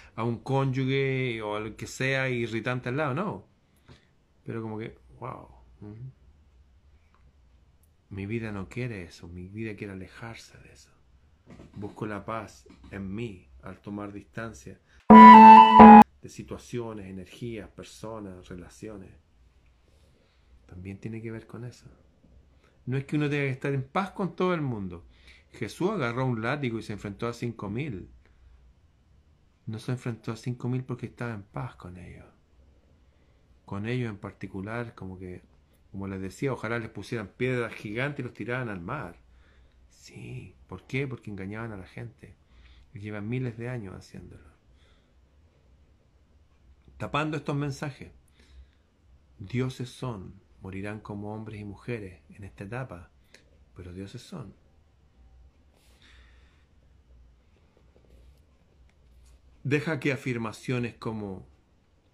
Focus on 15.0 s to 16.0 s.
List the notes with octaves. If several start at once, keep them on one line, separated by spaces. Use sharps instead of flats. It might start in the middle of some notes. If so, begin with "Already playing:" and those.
A3 B5
A5
B5
A3 G#5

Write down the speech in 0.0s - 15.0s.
a un cónyuge o al que sea irritante al lado, no. Pero como que, wow. Mi vida no quiere eso, mi vida quiere alejarse de eso. Busco la paz en mí al tomar distancia